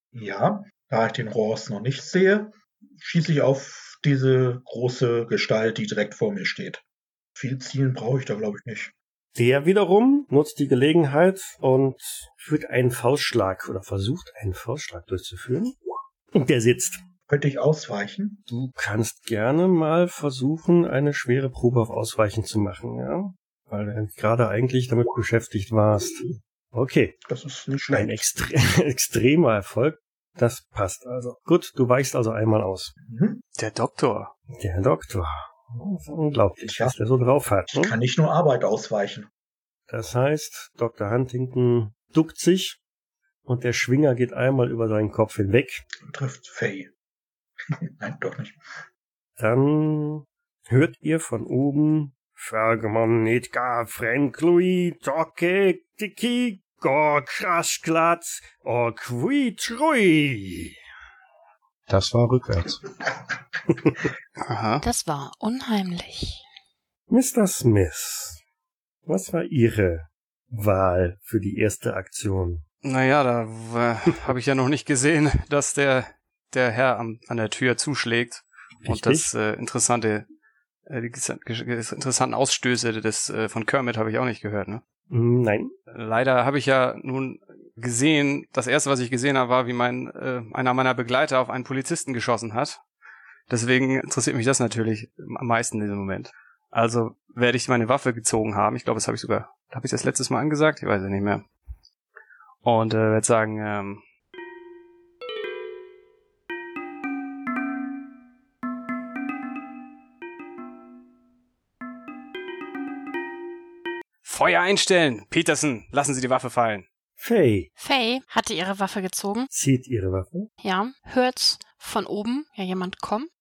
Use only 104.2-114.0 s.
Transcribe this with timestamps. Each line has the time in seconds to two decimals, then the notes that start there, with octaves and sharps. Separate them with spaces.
104.34 F#4
104.38 F4
105.21 B4
105.29 A4
105.36 G#4
105.44 F#4
106.50 F4
106.76 D4
107.04 C#4
107.47 B3
107.56 C#4
108.63 B3
108.89 B3
109.16 C#4
109.29 D4
109.43 B3
109.56 D4
110.22 F4
110.39 D4
110.58 B3
111.81 B3
112.08 D4
112.35 F#4
112.48 F4
112.61 D4
112.75 C#4
112.88 D4
113.07 D4
113.14 F4
113.85 F4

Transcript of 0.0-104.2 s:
Ja, da ich den Rohrs noch nicht sehe, schieße ich auf diese große Gestalt, die direkt vor mir steht. Viel Zielen brauche ich da, glaube ich, nicht. Der wiederum nutzt die Gelegenheit und führt einen Faustschlag oder versucht einen Faustschlag durchzuführen. Und der sitzt. Könnte ich ausweichen? Du kannst gerne mal versuchen, eine schwere Probe auf Ausweichen zu machen, ja? Weil du gerade eigentlich damit beschäftigt warst. Okay, Das ist nicht ein schlecht. extre extremer Erfolg. Das passt also. Gut, du weichst also einmal aus. Mhm. Der Doktor. Der Doktor. Das ist unglaublich, Ja. was der so drauf hat. Ich Ne? kann nicht nur Arbeit ausweichen. Das heißt, Dr. Huntington duckt sich und der Schwinger geht einmal über seinen Kopf hinweg. und trifft Faye. Nein, doch nicht. Dann hört ihr von oben Vergemon nicht gar Franklui, Tocke, Tiki, Gor, Kraschklatz, or Quitrui. Das war rückwärts. Aha. Das war unheimlich. Mr. Smith, was war Ihre Wahl für die erste Aktion? Naja, da äh, habe ich ja noch nicht gesehen, dass der, der Herr am, an der Tür zuschlägt. Und das äh, interessante, äh, die interessanten Ausstöße des äh, von Kermit habe ich auch nicht gehört, ne? Hm, Nein, Leider habe ich ja nun gesehen, das erste, was ich gesehen habe, war, wie mein äh, einer meiner Begleiter auf einen Polizisten geschossen hat. Deswegen interessiert mich das natürlich am meisten in diesem Moment. Also werde ich meine Waffe gezogen haben. Ich glaube, das habe ich sogar, habe ich das letztes Mal angesagt? Ich weiß es nicht mehr. Und äh, werde sagen, ähm,